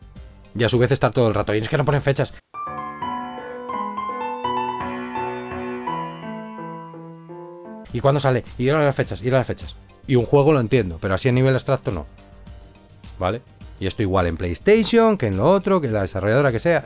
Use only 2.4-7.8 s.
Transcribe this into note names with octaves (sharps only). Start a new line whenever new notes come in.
D6
D2
C6
B1 B5
B3
C6
G#3 B5
C6
B3
A5
B2 B5
A5
B5
B1
B2 A5
B1
E3 B5
A3
E3
E3
F3
A3